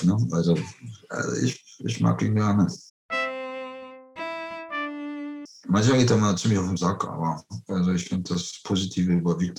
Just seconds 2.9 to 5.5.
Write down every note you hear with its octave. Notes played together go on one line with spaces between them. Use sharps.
C4 E5
E4
D4 D5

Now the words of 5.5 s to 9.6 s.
Manchmal geht er mal ziemlich auf den Sack, aber also ich finde, das Positive überwiegt